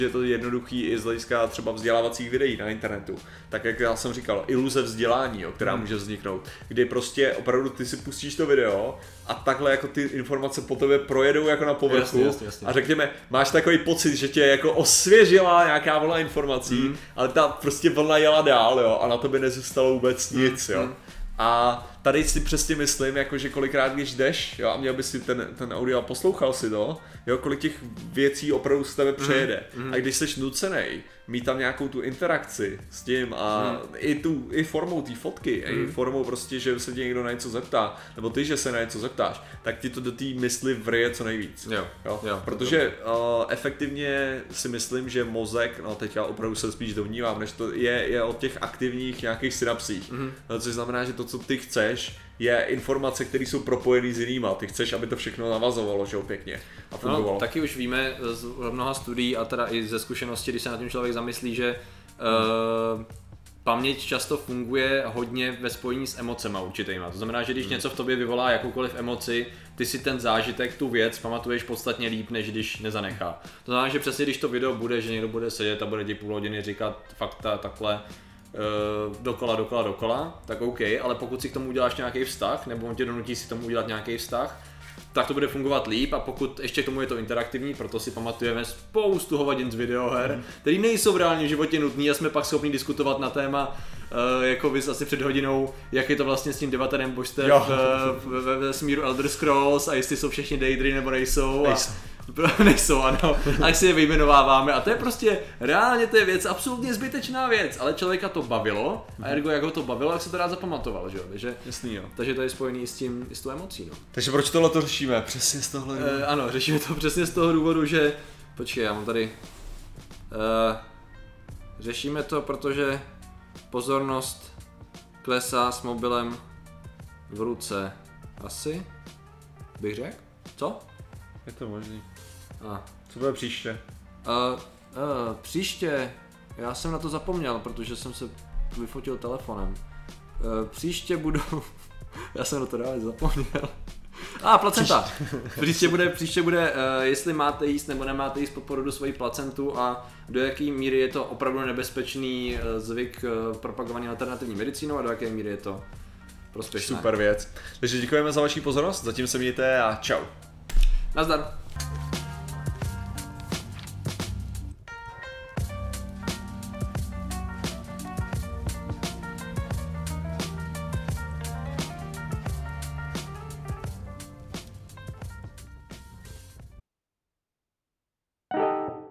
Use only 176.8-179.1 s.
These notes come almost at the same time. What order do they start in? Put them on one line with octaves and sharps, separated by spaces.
F#5 D#4 G4 A4 D#5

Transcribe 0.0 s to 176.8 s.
že je to jednoduchý i z hlediska třeba vzdělávacích videí na internetu, tak jak já jsem říkal, iluze vzdělání, jo, která Hmm. může vzniknout, kdy prostě opravdu ty si pustíš to video a takhle jako ty informace po tebe projedou jako na povrchu Jasně, jasně, jasně. a řekněme, máš takový pocit, že tě jako osvěžila nějaká vlna informací, Hmm. mm. ale ta prostě vlna jela dál, jo, a na tobě nezůstalo vůbec nic, jo. mm. A tady si přesně myslím, jako že kolikrát, když jdeš jo, a měl by si ten, ten audio a poslouchal si to, jo, kolik těch věcí opravdu z tebe přejede. Mm. A když jsi nucený mít tam nějakou tu interakci s tím a mm. i, tu, i formou té fotky, mm. i formou prostě, že se tě někdo na něco zeptá, nebo ty, že se na něco zeptáš, tak ti to do té mysli vrije co nejvíc. Jo. Jo? Jo, Protože uh, efektivně si myslím, že mozek, no teď já opravdu se spíš domnívám, než to je, je o těch aktivních nějakých synapsích. Mm-hmm. No, což znamená, že to, co ty chceš, je informace, které jsou propojené s jinýma. Ty chceš, aby to všechno navazovalo, že jo, pěkně a fungovalo. No, taky už víme z mnoha studií a teda i ze zkušenosti, když se na tím člověk zamyslí, že uh, paměť často funguje hodně ve spojení s emocema určitýma. To znamená, že když hmm. něco v tobě vyvolá jakoukoliv emoci, ty si ten zážitek, tu věc pamatuješ podstatně líp, než když nezanechá. To znamená, že přesně když to video bude, že někdo bude sedět a bude ti půl hodiny říkat fakta takhle, uh, dokola, dokola, dokola, tak OK, ale pokud si k tomu uděláš nějaký vztah, nebo on tě donutí si k tomu udělat nějaký vztah, tak to bude fungovat líp a pokud ještě k tomu je to interaktivní, proto si pamatujeme spoustu hovadin z videoher, mm. které nejsou v reálném životě nutné a jsme pak schopni diskutovat na téma, uh, jako vy asi před hodinou, jak je to vlastně s tím debaterem božstev v, v, ve smíru Elder Scrolls a jestli jsou všichni Daydry nebo nejsou. nejsou. A, nejsou, ano, a si je vyjmenováváme a to je prostě, reálně to je věc, absolutně zbytečná věc, ale člověka to bavilo a mhm. ergo jak ho to bavilo, jak se to rád zapamatoval, že jo, takže, Jasný, jo. takže to je spojený s tím, s tou emocí, no. Takže proč tohle to řešíme? Přesně z tohle e, Ano, řešíme to přesně z toho důvodu, že, počkej, já mám tady, e, řešíme to, protože pozornost klesá s mobilem v ruce, asi, bych řekl, co? Je to možný. A co bude příště? Uh, uh, příště, já jsem na to zapomněl, protože jsem se vyfotil telefonem. Uh, příště budu, já jsem na to dávě zapomněl. A ah, placenta. Příště bude, příště bude uh, jestli máte jíst nebo nemáte jíst po porodu svoji placentu a do jaké míry je to opravdu nebezpečný uh, zvyk uh, propagovaný alternativní medicínou a do jaké míry je to prospěšné. Super věc. Takže děkujeme za vaši pozornost, zatím se mějte a čau. Nazdar.